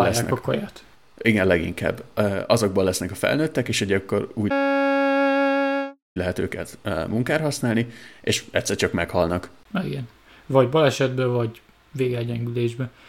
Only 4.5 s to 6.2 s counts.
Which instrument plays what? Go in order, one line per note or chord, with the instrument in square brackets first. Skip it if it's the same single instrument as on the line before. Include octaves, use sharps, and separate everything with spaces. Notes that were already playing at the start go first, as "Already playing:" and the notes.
Already playing: [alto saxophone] C#4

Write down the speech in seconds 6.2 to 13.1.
lehet őket munkára használni, és egyszer csak meghalnak. Igen. Vagy balesetbe, vagy végelgyengülésbe.